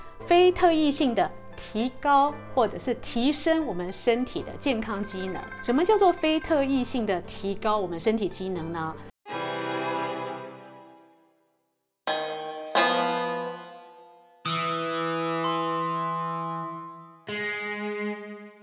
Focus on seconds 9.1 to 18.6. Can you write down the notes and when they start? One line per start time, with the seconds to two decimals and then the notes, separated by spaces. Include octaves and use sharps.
9.27 C3 E3 G3 G#4
12.07 D#3
12.75 F3 B3
14.46 E3 D#6 E6
15.44 C6
17.29 G#3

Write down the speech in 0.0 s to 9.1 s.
非特异性的提高或者是提升我们身体的健康机能。什么叫做非特异性的提高我们身体机能呢？